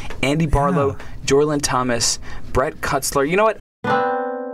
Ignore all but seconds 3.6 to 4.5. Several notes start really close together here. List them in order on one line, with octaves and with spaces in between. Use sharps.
B3 D4 C4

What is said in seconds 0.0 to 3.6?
Andy Barlow, Jolyon Thomas, Brent Kutzle. You know what?